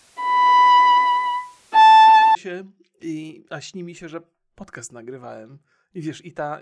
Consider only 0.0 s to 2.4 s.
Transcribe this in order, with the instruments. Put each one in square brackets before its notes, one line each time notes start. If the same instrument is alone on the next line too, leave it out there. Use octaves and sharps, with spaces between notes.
[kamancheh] B5
A5